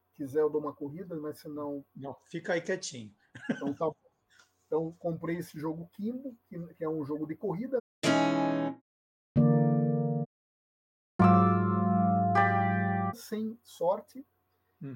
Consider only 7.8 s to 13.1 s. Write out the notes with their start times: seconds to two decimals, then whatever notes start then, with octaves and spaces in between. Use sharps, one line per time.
8.03 B2 E3 G#3 B3 C#4 D#4
9.36 D3 E3 A#3 D5
11.19 G#2 F#3 F4 D6 E6
12.35 G4 D5